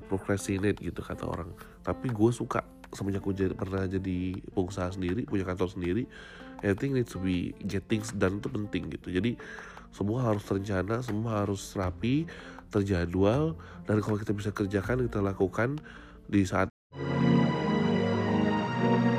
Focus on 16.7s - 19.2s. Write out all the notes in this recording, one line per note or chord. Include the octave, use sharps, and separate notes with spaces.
F2 C#3 F3 A#3 B5
D#2 D#3 G#3
G#2 F#3 A#3
D#2 D#3 G#3 A#5
B2 F#3 A#3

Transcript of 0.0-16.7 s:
procrastinate gitu kata orang. Tapi gue suka semenjak gue jadi, pernah jadi pengusaha sendiri punya kantor sendiri everything needs to be getting done itu penting gitu. Jadi semua harus terencana semua harus rapi terjadwal dan kalau kita bisa kerjakan kita lakukan di saat